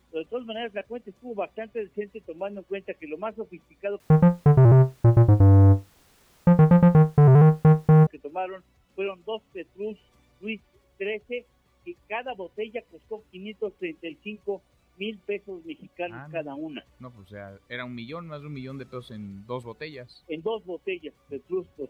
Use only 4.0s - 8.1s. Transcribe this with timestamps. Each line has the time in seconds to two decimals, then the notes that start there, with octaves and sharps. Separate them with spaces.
4.10 D#3
4.22 F3
4.46 D3
4.57 C3
4.65 A#2
4.72 C3
5.04 A#2
5.17 A#2
5.28 G#2
5.40 G2
6.47 F3
6.59 D#3
6.71 F3
6.83 F3
6.95 D#3
7.18 D3
7.27 C3
7.35 D3
7.42 D#3
7.65 D#3
7.89 D#3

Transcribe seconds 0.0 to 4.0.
de todas maneras, la cuenta estuvo bastante decente tomando en cuenta que lo más sofisticado